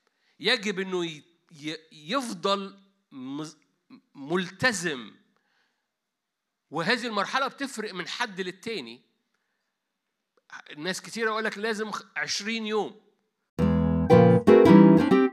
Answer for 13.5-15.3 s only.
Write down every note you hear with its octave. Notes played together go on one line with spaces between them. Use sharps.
E2 G#3
A#2 C#3 F3 B4 G5
A3 C4 F#4 G#4 A#4 B4
E3 G3 A#3 C#4 D#4 E4
C#4 D4 C5 C#5
C4 G4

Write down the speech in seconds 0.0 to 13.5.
يجب إنه يفضل ملتزم وهذه المرحلة بتفرق من حد للتاني الناس كتير يقول لك لازم 20 يوم